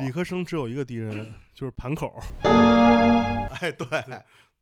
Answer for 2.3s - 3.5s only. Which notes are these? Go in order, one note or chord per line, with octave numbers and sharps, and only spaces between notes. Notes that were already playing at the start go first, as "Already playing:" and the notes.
G2 F#3 A#3 G#4 A4 D5 F5 G#5